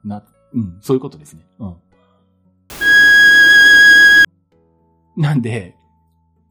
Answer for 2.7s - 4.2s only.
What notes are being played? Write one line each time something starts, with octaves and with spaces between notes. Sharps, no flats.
G#6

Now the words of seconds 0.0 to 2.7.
な、うん、そういうことですね。うん。